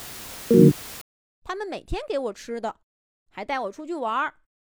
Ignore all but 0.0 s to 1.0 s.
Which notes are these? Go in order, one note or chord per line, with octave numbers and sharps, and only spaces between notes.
D3 D#3 F#3 A#3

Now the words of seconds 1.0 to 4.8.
他们每天给我吃的，还带我出去玩儿，